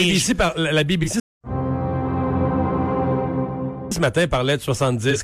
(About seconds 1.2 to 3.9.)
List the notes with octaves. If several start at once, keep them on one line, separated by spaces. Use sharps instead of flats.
C2 F2 C#3 C4